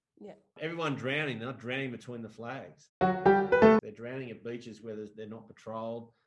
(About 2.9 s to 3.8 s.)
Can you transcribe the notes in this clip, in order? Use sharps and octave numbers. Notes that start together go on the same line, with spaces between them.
F#3 F#4
G3 G4
B4
A3 A4